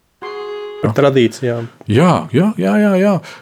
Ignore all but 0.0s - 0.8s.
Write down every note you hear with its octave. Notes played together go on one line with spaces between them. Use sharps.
F#4 G#4 C6